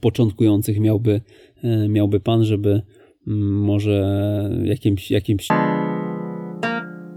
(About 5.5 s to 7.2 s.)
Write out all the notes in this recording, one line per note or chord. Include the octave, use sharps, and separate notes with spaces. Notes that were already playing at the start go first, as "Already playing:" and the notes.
Already playing: D3 F3 G#3 B3
A#3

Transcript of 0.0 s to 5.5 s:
początkujących miałby, e, miałby Pan, żeby może jakimś, jakimś